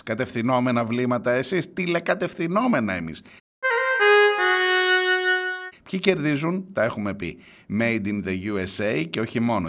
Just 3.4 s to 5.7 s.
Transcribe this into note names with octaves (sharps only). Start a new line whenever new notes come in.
C5
A#4
C5
G#4
F#4